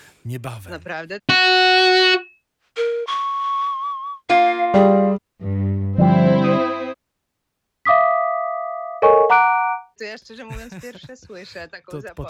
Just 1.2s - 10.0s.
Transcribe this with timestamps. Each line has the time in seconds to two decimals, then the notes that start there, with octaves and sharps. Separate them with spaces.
1.29 F#4
2.77 A#4
3.07 C#6
4.29 A#3 F4 F5
4.74 G3 G#4
5.41 G2
5.98 D3 F3 G3 C4 E4 C5
6.44 D#6
7.85 E5 F5 D6 D#6 B6
9.02 A4 A#4 C#5 D#5 G#5 C#6
9.30 F#5 A#5 D6 F#6 D7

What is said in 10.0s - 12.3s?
To ja szczerze mówiąc pierwsze słyszę taką to zapowiedź.